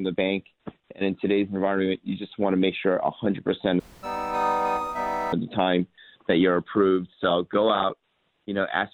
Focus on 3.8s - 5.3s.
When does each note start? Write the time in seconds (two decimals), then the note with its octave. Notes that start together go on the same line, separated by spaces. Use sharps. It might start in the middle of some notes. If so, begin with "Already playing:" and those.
4.03 G3 B3 D#4 E6
4.33 D#6
4.64 D#6
4.95 G3 B3 D#4 E5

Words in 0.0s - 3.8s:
the bank. And in today's environment, you just want to make sure 100%